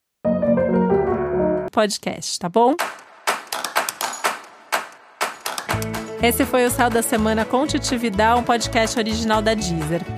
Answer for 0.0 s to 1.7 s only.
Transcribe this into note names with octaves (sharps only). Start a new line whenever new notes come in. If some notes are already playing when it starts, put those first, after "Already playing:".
F#1 D#5
F#1 D5
C5
F#3 A#4
D2 G4
F#4
D2
F#3
D#4